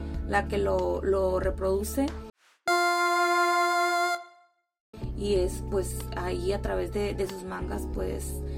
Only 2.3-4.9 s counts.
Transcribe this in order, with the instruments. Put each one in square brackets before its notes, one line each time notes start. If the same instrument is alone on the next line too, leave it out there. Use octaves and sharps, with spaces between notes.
[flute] F4 [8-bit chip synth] F5